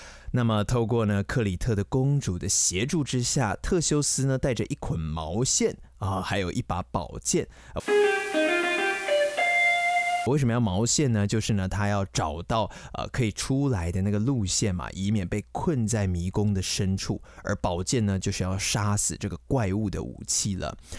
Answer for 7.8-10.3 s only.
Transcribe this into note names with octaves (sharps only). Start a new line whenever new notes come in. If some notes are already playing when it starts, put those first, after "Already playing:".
G#4
G4
D#4
F4
F4
G4
D5
F5